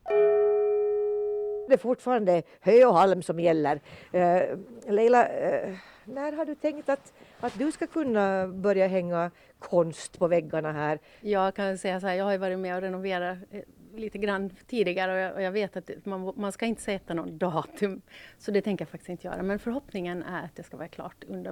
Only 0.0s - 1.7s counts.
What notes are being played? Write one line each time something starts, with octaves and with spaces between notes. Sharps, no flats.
G#4 E5 F#5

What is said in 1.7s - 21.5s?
det fortfarande hö och halm som gäller. Äh, Leila, äh, när har du tänkt att, att du ska kunna börja hänga konst på väggarna här? Jag kan säga så här, jag har varit med och renoverat eh, lite grann tidigare och jag, och jag vet att man, man, ska inte sätta någon datum. Så det tänker jag faktiskt inte göra. Men förhoppningen är att det ska vara klart under